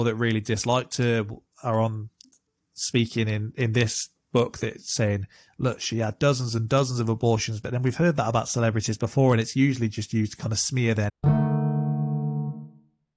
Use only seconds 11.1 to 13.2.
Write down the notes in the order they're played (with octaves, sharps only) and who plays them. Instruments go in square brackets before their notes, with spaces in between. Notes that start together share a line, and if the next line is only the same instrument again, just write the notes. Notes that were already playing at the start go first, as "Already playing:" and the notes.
[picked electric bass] D3 D#3 A3